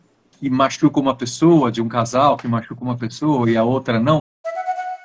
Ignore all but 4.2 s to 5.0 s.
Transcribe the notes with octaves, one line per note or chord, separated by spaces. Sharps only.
E5
F#5
F#5
F#5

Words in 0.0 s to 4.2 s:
que machuca uma pessoa, de um casal que machuca uma pessoa e a outra não,